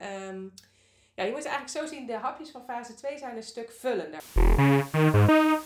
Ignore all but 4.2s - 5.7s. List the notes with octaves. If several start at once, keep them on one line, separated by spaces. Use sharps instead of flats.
E1
C#3
D#3
G#2
D#4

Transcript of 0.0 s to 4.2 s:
Um, ja, je moet eigenlijk zo zien: de hapjes van fase 2 zijn een stuk vullender